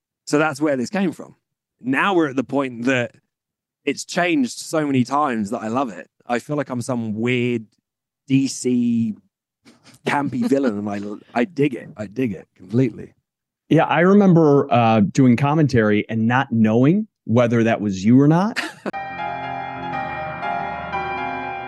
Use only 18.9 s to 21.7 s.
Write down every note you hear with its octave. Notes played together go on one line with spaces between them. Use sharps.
F1 D#5 G5
F2
F5 G#5
C3
F1 F5 G#5
C3
F2
G#5
D#2 D#5 G5
F1
D#2
G3 F5 G#5
D#2
F1
B2 G5 B5
C4
F5 G#5
B2
C4